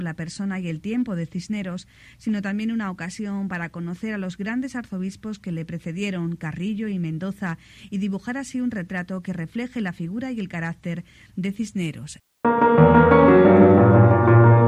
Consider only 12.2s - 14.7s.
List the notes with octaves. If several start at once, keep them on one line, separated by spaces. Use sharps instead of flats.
A#3
A#3
E2
A#3
C#4
F#3
G2
G2
A#2
A#2
A#2
A#2
A#3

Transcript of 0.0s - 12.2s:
la persona y el tiempo de Cisneros, sino también una ocasión para conocer a los grandes arzobispos que le precedieron, Carrillo y Mendoza, y dibujar así un retrato que refleje la figura y el carácter de Cisneros,